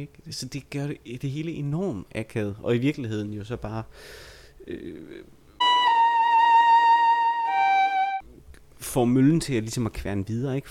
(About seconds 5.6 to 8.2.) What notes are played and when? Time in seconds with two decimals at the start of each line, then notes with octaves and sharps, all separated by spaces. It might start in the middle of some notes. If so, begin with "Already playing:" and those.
Already playing: B5
5.95 A#5
7.49 G5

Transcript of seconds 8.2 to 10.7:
får møllen til at, ligesom at kværne videre, ikke?